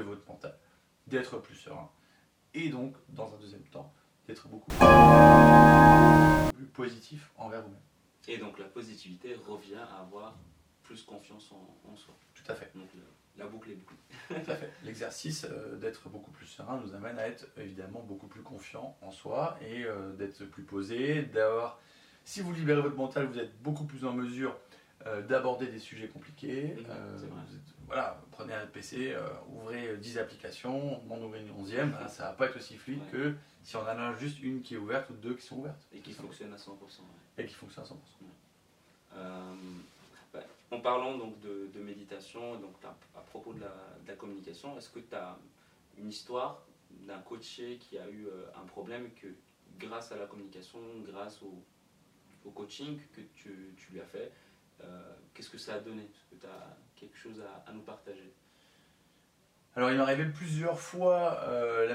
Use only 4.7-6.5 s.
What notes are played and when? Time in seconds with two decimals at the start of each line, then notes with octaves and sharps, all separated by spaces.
4.81 D#2 A#3 C4 F4 D5 G#5
5.12 D#4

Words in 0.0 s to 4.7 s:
votre mental, d'être plus serein, et donc, dans un deuxième temps, d'être beaucoup